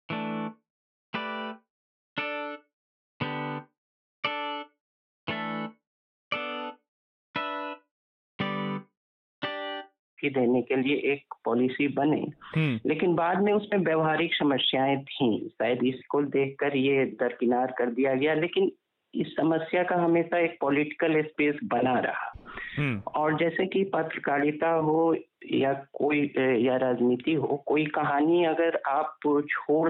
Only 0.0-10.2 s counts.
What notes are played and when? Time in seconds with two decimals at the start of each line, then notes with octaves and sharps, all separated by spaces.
0.10 E3 A3 D4
1.14 A3 G4 B4 D5
2.18 D4 A4 D5
3.21 D3 B3 D4 G4
4.25 D4 A4 D5
5.28 E3 A3 D4 A4 E5
6.32 B3 D4 A4 D5
7.36 D4 B4 E5
8.40 D3 G3 B3 G4 D5
9.43 D4 G4 D5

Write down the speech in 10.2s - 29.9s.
ही देने के लिए एक पॉलिसी बने। हम्म। लेकिन बाद में उसमें व्यवहारिक समस्याएँ थी। शायद इसको देखकर ये दरकिनार कर दिया गया। लेकिन इस समस्या का हमेशा एक पॉलिटिकल स्पेस बना रहा। हम्म। और जैसे कि पत्रकारिता हो या कोई या राजनीति हो कोई कहानी अगर आप छोड़